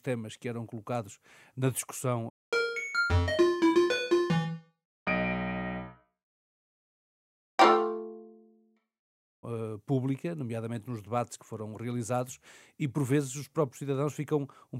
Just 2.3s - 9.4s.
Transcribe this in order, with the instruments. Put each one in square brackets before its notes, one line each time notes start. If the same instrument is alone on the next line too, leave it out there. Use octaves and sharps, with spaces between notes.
[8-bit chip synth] A#4
C#7
F6
F2
D#5
F4
E4
F4
B4
F4
E3
[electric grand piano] B1 D#5 D7
[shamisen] A3 F4 G4